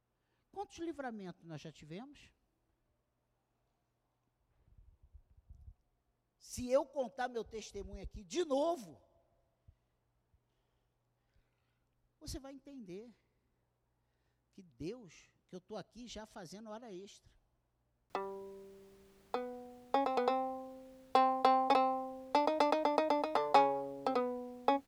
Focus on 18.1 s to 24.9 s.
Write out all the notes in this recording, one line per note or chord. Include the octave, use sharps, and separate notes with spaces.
G3
B3
C#4
C4
B3
C4
C4
C4
C#4
C4
D4
D#4
D4
D#4
D4
D#4
D4
D#4
D3 D4
C#3 C#4
C4
B3
C#4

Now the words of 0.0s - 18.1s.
Quantos livramentos nós já tivemos? Se eu contar meu testemunho aqui de novo, você vai entender que Deus, que eu estou aqui já fazendo hora extra,